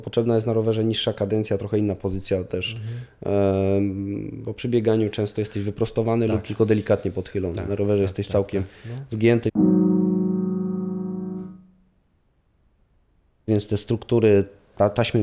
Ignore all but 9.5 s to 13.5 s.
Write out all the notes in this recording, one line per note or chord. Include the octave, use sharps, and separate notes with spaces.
G#2 D#3 F#3